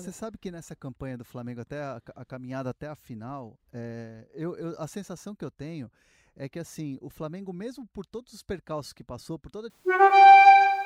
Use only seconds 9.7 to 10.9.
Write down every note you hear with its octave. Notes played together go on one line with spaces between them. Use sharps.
F#4
G4
G5